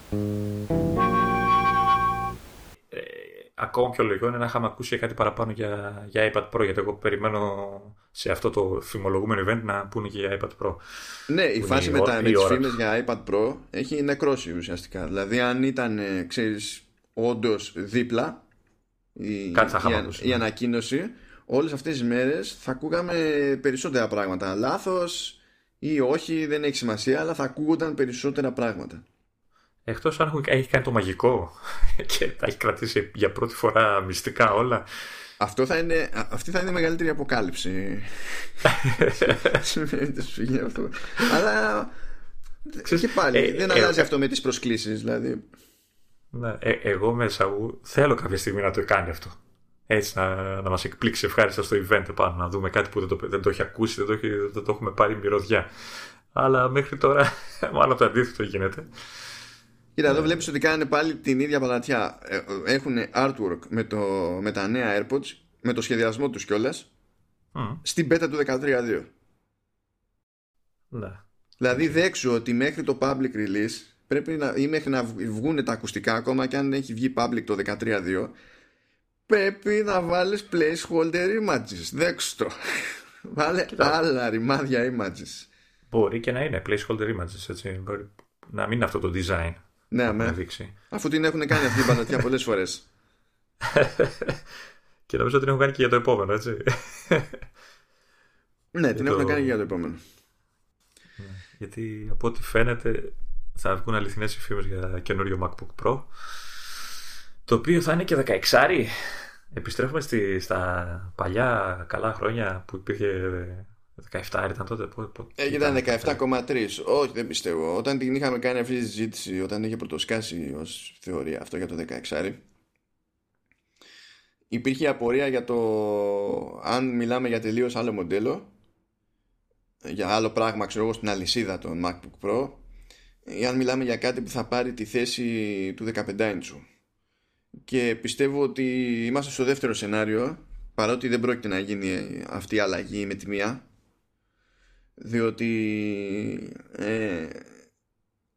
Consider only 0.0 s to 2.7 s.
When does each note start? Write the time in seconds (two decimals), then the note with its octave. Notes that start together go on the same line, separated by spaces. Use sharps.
0.12 G#2
0.70 F1 G2 E3
0.96 A#1 F#3 A#3 G5 C#6